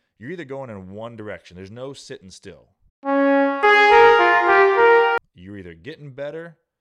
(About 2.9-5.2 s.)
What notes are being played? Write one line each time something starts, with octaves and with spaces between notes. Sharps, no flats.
C#4
G#4
A#4
F4
G4
A#4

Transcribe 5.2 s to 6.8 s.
You're either getting better